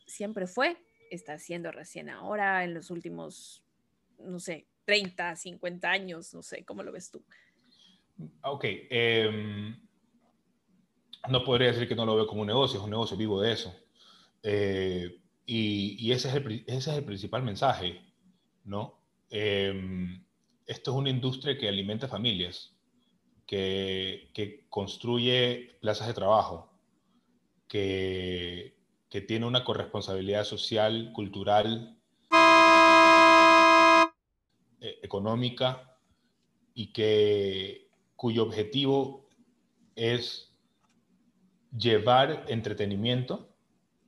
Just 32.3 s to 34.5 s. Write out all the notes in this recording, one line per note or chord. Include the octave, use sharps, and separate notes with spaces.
E4 C6 D#6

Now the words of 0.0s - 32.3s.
Siempre fue, está siendo recién ahora, en los últimos, no sé, 30, 50 años, no sé, ¿cómo lo ves tú? Ok, em, no podría decir que no lo veo como un negocio, es un negocio vivo de eso. Eh, y, ese, es el, ese es el principal mensaje, ¿no? Em, esto es una industria que alimenta familias, que, construye plazas de trabajo, que, que tiene una corresponsabilidad social, cultural,